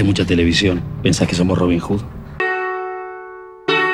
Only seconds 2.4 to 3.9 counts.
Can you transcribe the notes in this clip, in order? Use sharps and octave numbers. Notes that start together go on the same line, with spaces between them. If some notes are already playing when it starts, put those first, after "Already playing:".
Already playing: F#4 A4
F#4 A4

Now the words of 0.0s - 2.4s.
mucha televisión? ¿Pensás que somos Robin Hood?